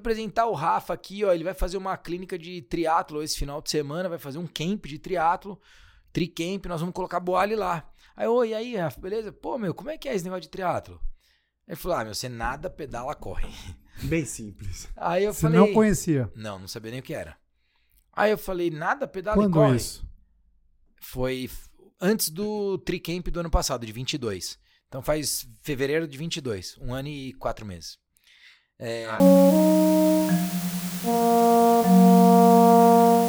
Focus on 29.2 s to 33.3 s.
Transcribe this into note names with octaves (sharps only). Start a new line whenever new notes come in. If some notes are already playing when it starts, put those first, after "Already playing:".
Already playing: F#3 C#4
D#4
F3
A#3
F#3 A#3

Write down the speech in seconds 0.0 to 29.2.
apresentar o Rafa aqui, ó. Ele vai fazer uma clínica de triatlo esse final de semana, vai fazer um camp de triatlo, tricamp, nós vamos colocar Boali lá. Aí, oi, e aí, Rafa, beleza? Pô, meu, como é que é esse negócio de triatlo? Ele falou, ah, meu, você nada, pedala, corre. Bem simples. Aí eu Você falei... não conhecia. Não, não sabia nem o que era. Aí eu falei, nada, pedala e Quando corre. isso? Foi antes do Tricamp do ano passado, de 22. Então faz fevereiro de 22, um ano e quatro meses. É, Ah,